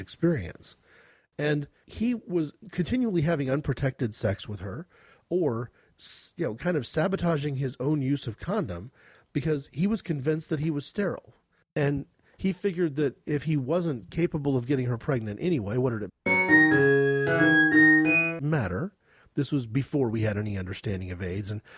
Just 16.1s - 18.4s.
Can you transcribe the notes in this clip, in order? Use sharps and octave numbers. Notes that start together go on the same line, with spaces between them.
F#3 C#7
D#3 A#6
C#3 G#6
E3 F#6
D#3 G#6
D#3 A#6
E3 D#7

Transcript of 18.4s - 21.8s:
matter? This was before we had any understanding of AIDS, and